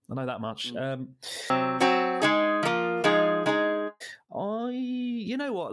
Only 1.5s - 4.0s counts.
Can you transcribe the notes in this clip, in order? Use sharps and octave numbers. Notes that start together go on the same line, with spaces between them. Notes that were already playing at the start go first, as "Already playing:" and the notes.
Already playing: C3 F#3 C4
F#3 C4 F#4
G#3 D#4 G#4
F3 A#3 F4
F3 G#3 D#4 G#4
G#3 D#4 G#4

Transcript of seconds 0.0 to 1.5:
I know that much. Mm. Um,